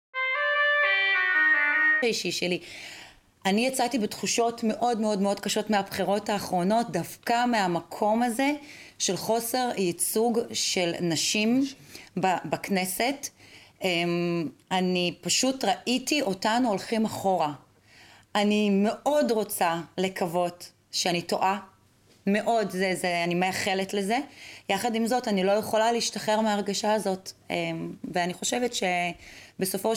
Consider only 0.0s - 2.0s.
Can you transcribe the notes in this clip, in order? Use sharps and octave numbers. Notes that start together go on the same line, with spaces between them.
C5
D5
D5
G4
F#4
D#4
D4
D#4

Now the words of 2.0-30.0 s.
האישי שלי, אני יצאתי בתחושות מאוד מאוד מאוד קשות מהבחירות האחרונות, דווקא מהמקום הזה של חוסר ייצוג של נשים בכנסת. אמ, אני פשוט ראיתי אותנו הולכים אחורה. אני מאוד רוצה לקוות שאני טועה, מאוד, זה, זה, אני מייחלת לזה. יחד עם זאת, אני לא יכולה להשתחרר מההרגשה הזאת, אמ, ואני חושבת שבסופו